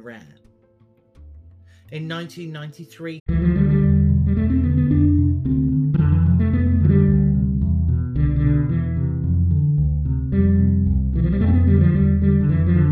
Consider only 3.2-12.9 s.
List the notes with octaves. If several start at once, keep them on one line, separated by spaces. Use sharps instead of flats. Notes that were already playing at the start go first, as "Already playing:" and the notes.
D2 E3
F3
D3 G3
G3
E2
B2
G3
E2 A3
C4
D3 B3
B3
F2 D4
C3
D2 C4
D3
E3
F2 D3
E3
C3 F3
A3
F2 B3
A3
D3 F3
G3
D2
C3
E2
B2
C2 D3
D3
B2
E2 E3
C3
F2
D3
D2
C3
F2 G3
C3
C2
B2 E3
F3
G3
F2 A3
C4
B3
D3 G3
F3
E2 G3
D3 G3
D3
F2 E3
F3
D3